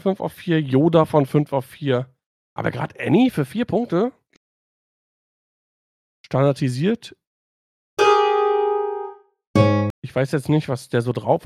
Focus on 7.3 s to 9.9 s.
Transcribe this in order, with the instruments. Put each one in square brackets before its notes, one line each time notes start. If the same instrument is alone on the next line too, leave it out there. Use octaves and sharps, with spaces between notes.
[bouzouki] G4 G#4 A#4
[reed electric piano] G#2 [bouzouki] C#4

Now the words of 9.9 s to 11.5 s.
Ich weiß jetzt nicht, was der so drauf